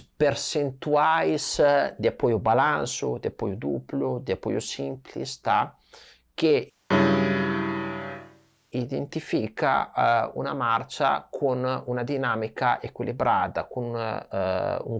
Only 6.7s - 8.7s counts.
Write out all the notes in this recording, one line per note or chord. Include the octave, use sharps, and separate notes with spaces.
G2 C#3 F#3 G3 E4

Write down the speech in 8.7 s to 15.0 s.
identifica uh, uma marcia com uma dinâmica equilibrada, com um